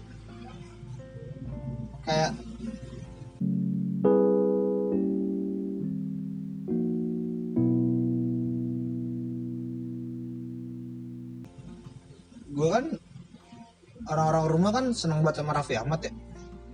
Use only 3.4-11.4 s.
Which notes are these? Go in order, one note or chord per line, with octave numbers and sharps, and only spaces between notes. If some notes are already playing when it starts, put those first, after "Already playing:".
Already playing: C#3 F#3 A3 C#4
G3 C4 E4 G#4 B4
G3 A#3 C#4 E4 G4
D#3 G3 C4
F3 A#3 D#4 F#4
B2 F#3 B3 E4